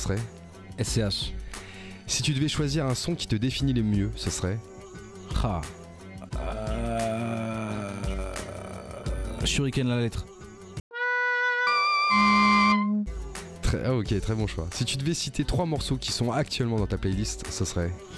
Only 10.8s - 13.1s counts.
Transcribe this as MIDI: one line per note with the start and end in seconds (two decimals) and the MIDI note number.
10.94 11.82 71
11.67 12.72 86
12.11 13.02 56
12.11 12.84 84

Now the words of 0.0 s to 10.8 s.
serait? SCH. Si tu devais choisir un son qui te définit le mieux, ce serait Ah. Euh... Shuriken la lettre.